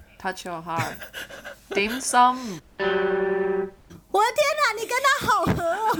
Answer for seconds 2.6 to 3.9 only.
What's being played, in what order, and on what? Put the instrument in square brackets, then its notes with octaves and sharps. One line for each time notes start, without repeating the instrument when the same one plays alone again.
[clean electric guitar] F#3 G3